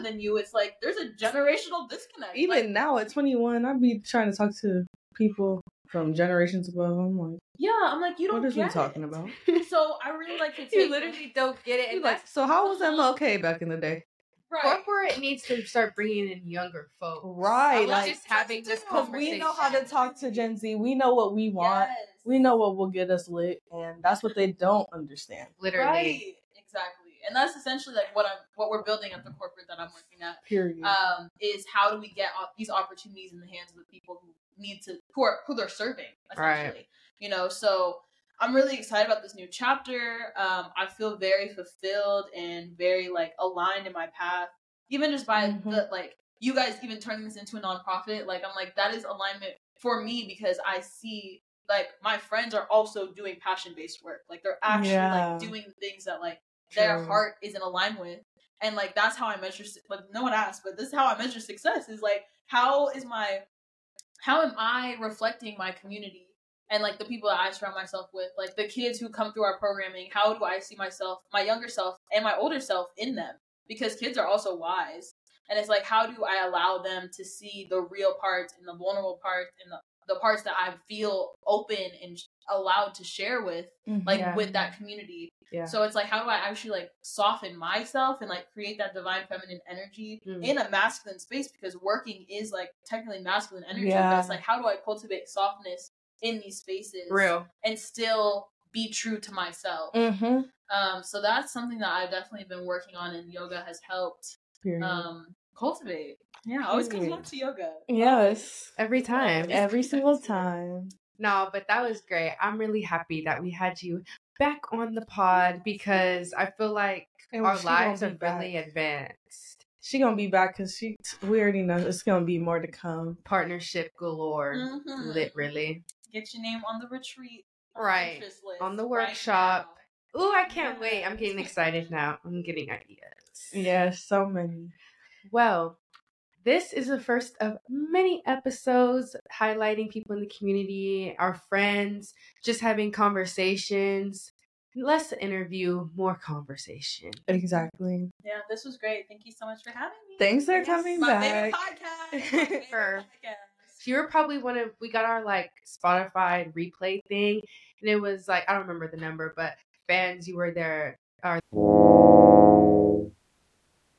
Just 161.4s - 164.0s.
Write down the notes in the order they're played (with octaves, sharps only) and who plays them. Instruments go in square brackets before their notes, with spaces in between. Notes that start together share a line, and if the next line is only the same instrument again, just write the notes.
[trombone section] E2 G#2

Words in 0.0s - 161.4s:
than you. It's like there's a generational disconnect. Even Like, now at 21, I'd be trying to talk to people from generations above. I'm like, yeah, I'm like you don't. what is we get talking about? So I really like to take you literally don't get it. And like, so how was MLK back in the day? right. corporate needs to start bringing in younger folks. Right, Not like- just having this Because Because we know how to talk to Gen Z. We know what we want. Yes. We know what will get us lit, and that's what they don't understand. Literally. Right. Exactly. And that's essentially like what I'm what we're building at the corporate that I'm working at. Period. Um, is how do we get these opportunities in the hands of the people who need to who are who they're serving essentially. You know, so I'm really excited about this new chapter. Um, I feel very fulfilled and very like aligned in my path. Even just by Mhm. the like you guys even turning this into a nonprofit, like I'm like that is alignment for me because I see like my friends are also doing passion based work. Like they're actually Yeah. like doing things that like their heart is in alignment with. And like that's how I measure su- like no one asked, but this is how I measure success is like how is my how am I reflecting my community and like the people that I surround myself with, like the kids who come through our programming, how do I see myself, my younger self and my older self in them? Because kids are also wise. And it's like how do I allow them to see the real parts and the vulnerable parts and the, the parts that I feel open and allowed to share with mm-hmm. like Yeah. with that community. Yeah. So it's like how do I actually like soften myself and like create that divine feminine energy Mm. in a masculine space because working is like technically masculine energy. But Yeah. it's like how do I cultivate softness in these spaces Real. and still be true to myself. mm-hmm. Um so that's something that I've definitely been working on and yoga has helped Period. um cultivate. Yeah, always comes Period. back to yoga. yes. Every time. Every single time. No, but that was great. I'm really happy that we had you back on the pod because I feel like And our lives be are back. really advanced. She gonna be back because she. We already know it's gonna be more to come. Partnership galore. Mhm. Literally. Get your name on the retreat. Right. list On the workshop. now. Ooh, I can't wait. I'm getting excited now. I'm getting ideas. Yeah, so many. Well, this is the first of many episodes highlighting people in the community, our friends, just having conversations. Less interview, more conversation. Exactly. Yeah, this was great. Thank you so much for having me. Thanks for Yes. coming My back. favorite podcast. For- you were probably one of we got our like Spotify replay thing, and it was like I don't remember the number, but fans, you were there. Are